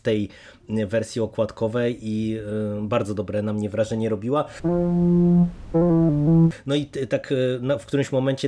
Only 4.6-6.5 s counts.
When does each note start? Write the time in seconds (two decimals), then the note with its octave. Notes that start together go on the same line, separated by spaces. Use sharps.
4.64 E3
4.68 F3
5.74 E3
5.81 F3
5.90 E3
6.09 D3
6.27 E3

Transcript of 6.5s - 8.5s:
No i tak w którymś momencie